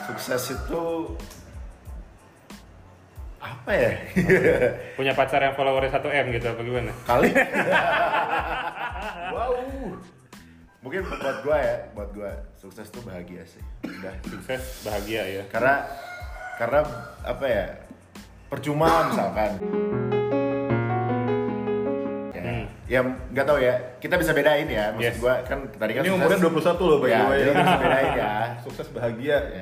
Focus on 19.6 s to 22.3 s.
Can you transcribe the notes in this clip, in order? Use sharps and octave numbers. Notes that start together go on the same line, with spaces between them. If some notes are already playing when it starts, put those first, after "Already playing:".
Already playing: F#3 G#3
G#3
B2
G#4
C#4
G#4
A#2
F#4
B3
G#4
G#3
G#4
C#4
G#3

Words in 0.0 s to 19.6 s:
sukses itu apa ya? Punya pacar yang followernya 1 m gitu apa gimana? Kali. wow. Mungkin buat gua ya, buat gua sukses tuh bahagia sih. Udah. Sukses, bahagia ya. Karena karena apa ya? Percuma misalkan